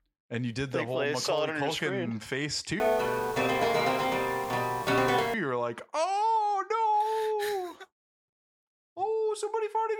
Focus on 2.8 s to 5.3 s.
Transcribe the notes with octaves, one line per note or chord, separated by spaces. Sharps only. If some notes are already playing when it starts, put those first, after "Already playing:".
Already playing: A3 B3
B2 G3
B2 G3 A#3 C4
A#3 C4
G#3 A#3
B2 G3 G#3 A#3
A#3 C4
A#3 C4
B2 G3
B2 G3
B2 G3 C#4
C4
B3
A#3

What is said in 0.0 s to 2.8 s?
and you did the whole Thankfully, saw Macaulay. Culkin face too.